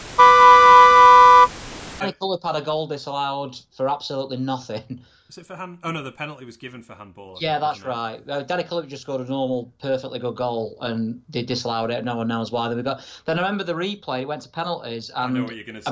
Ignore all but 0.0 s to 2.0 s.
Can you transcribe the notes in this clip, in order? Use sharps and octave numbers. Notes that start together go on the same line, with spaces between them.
B4 B5 D6